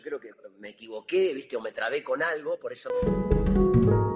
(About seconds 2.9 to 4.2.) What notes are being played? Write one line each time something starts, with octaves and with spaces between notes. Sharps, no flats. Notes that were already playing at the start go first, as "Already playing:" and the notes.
Already playing: B4
F3
F#3 G#4
D#3 G#4
F#3
F3 F#4
A#2
G#2
G#4
A#4